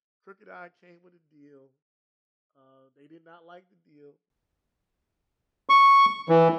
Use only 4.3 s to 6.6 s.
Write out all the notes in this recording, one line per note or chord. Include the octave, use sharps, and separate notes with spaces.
C#6
E3